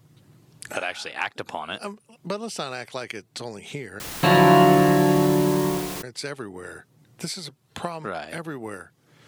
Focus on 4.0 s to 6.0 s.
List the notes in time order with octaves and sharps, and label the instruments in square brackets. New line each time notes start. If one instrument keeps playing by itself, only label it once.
[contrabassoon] D3 [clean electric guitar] F3 F#3 E4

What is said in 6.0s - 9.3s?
It's everywhere. This is a problem Right. everywhere,